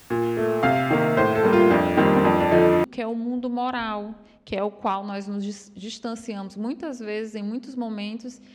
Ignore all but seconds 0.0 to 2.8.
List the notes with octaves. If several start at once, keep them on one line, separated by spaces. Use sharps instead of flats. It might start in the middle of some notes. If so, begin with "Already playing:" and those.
A#2
A3
C3 F5
D#3 A#3
A2 C5
A4
G3 A#3
F4
F2 D4
D#3 G3 A#3 C4
C4
F2 D4
D4
D3 F3 D#4